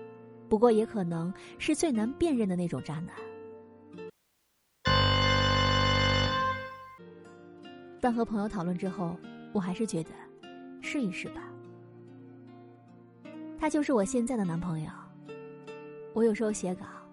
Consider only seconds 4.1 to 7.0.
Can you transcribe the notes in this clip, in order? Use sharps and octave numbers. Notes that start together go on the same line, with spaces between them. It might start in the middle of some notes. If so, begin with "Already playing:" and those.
G1 C5 F#6 A6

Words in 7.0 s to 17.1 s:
但和朋友讨论之后，我还是觉得试一试吧。他就是我现在的男朋友。我有时候写稿，